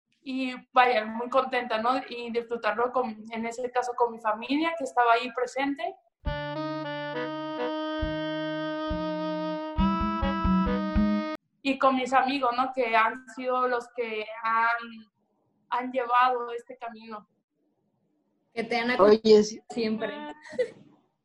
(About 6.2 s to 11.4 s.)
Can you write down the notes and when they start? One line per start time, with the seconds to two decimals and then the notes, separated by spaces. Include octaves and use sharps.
6.26 D3 D4
6.56 D#4
6.84 D4
7.15 B3 D#4
7.59 B3 D#4
8.02 D#3
8.90 F3
9.78 G3 E4
10.00 G#3
10.22 G3 C#4 E4
10.44 F#3
10.66 G3 B3 D#4
10.95 G#3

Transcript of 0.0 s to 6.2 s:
y vaya, muy contenta, ¿no? Y disfrutarlo con, en ese caso con mi familia que estaba ahí presente